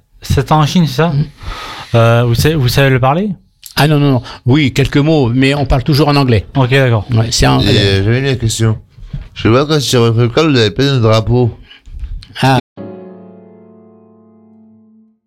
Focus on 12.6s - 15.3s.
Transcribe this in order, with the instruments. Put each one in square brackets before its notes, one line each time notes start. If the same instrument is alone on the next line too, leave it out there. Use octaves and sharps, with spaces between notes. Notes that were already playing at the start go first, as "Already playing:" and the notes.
[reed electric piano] G#2 [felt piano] F#3 [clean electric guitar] A3 F4 G#4 [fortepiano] C#4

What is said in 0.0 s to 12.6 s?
7 ans en Chine, c'est ça Euh, vous, savez, vous savez le parler? Ah non, non, non, oui, quelques mots, mais on parle toujours en anglais. Ok, d'accord. Ouais, c'est en- j'avais une question. Je vois que sur votre col, vous avez plein de drapeaux. Ah.